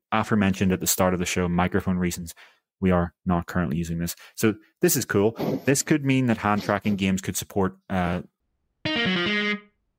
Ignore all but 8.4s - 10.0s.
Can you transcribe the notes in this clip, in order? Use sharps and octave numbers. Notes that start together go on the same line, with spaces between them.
D#4
A#3
F#3
F3
G#3